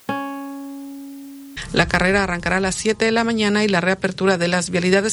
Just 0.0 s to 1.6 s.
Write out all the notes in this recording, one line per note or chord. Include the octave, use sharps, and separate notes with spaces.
C#4